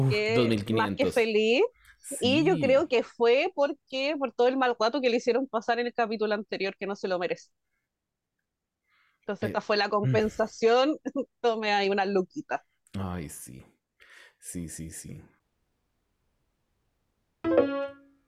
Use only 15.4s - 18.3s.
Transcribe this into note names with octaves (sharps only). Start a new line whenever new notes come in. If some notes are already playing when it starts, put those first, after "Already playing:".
E4
C5
C#4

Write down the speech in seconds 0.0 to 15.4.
Uf, que más que 2500. feliz. Y yo creo que fue porque por todo el mal rato que le hicieron pasar en el capítulo anterior, que no se lo merece. Entonces, Eh, esta fue la compensación. Tome ahí una luquita. Ay, sí. Sí, sí, sí.